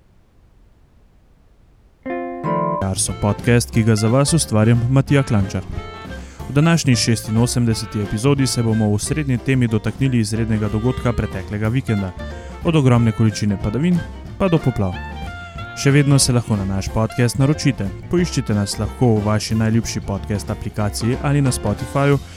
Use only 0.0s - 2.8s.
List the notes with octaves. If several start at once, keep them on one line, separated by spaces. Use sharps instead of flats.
C4 F4
D#3 F3 A3 D5 B5 C6